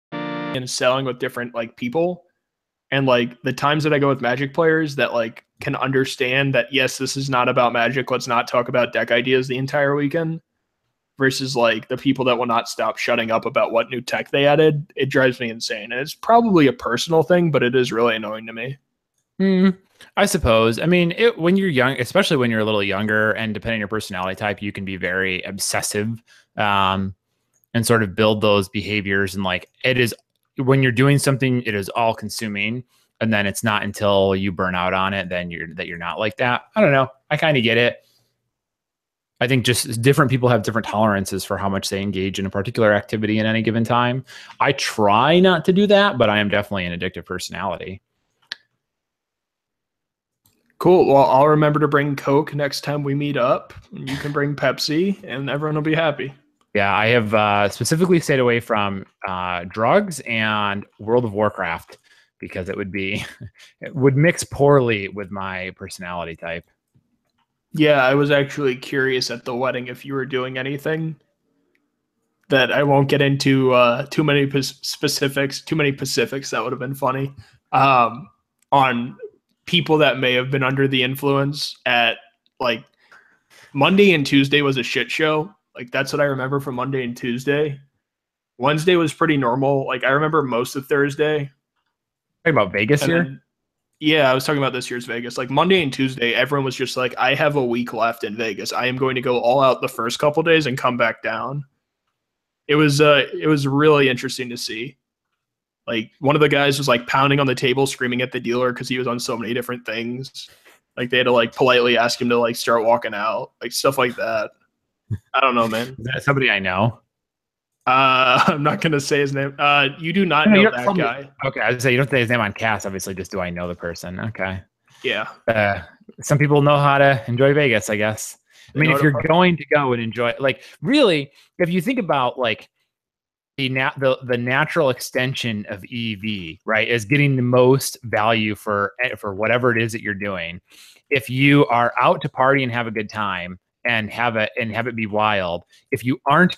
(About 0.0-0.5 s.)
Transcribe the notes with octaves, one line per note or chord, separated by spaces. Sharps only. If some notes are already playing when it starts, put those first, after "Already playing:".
D3 F3 A#3 D4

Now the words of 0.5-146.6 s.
and sailing with different like people, and like the times that I go with Magic players that like can understand that yes, this is not about Magic. Let's not talk about deck ideas the entire weekend. Versus like the people that will not stop shutting up about what new tech they added. It drives me insane, and it's probably a personal thing, but it is really annoying to me. Hmm. I suppose. I mean, it, when you're young, especially when you're a little younger, and depending on your personality type, you can be very obsessive, um, and sort of build those behaviors. And like, it is when you're doing something, it is all consuming, and then it's not until you burn out on it, then you're that you're not like that. I don't know. I kind of get it. I think just different people have different tolerances for how much they engage in a particular activity in any given time. I try not to do that, but I am definitely an addictive personality. Cool. Well, I'll remember to bring Coke next time we meet up. You can bring Pepsi, and everyone will be happy. Yeah, I have uh, specifically stayed away from uh, drugs and World of Warcraft because it would be it would mix poorly with my personality type. Yeah, I was actually curious at the wedding if you were doing anything that I won't get into uh, too many specifics, too many specifics That would have been funny. um, on people that may have been under the influence at like Monday and Tuesday was a shit show. Like that's what I remember from Monday and Tuesday. Wednesday was pretty normal. Like I remember most of Thursday. Talking about Vegas And here. then- yeah, I was talking about this year's Vegas. Like Monday and Tuesday, everyone was just like, I have a week left in Vegas. I am going to go all out the first couple days and come back down. It was uh it was really interesting to see. Like one of the guys was like pounding on the table, screaming at the dealer because he was on so many different things. Like they had to like politely ask him to like start walking out, like stuff like that. I don't know, man. Is that somebody I know? Uh, I'm not gonna say his name. Uh, you do not No, know that somebody- guy. Okay, I was say you don't say his name on cast. Obviously, just do I know the person? Okay. Yeah, Uh, some people know how to enjoy Vegas, I guess. I mean, if you're going to go and enjoy, like, really, if you think about like the nat the the natural extension of EV, right, is getting the most value for eh, for whatever it is that you're doing. If you are out to party and have a good time and have it and have it be wild, if you aren't